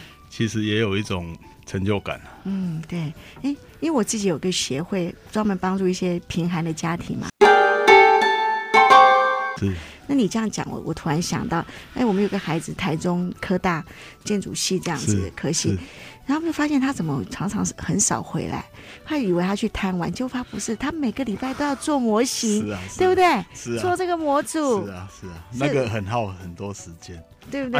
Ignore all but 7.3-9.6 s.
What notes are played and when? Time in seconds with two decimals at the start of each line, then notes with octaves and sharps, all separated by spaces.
7.41 G#4 A#4 D5 G5
7.87 G4 A4 G#5
8.22 A5
8.74 A4 G5 C6
8.90 C5 G5 C#6 D6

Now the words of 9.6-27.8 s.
是。那你这样讲，我我突然想到，哎，我们有个孩子，台中科大建筑系这样子的科系。然后就发现他怎么常常很少回来，他以为他去贪玩，就发不是，他每个礼拜都要做模型，是啊，是啊对不对？是啊，做这个模组，是啊，是啊，那个很耗很多时间，对不对？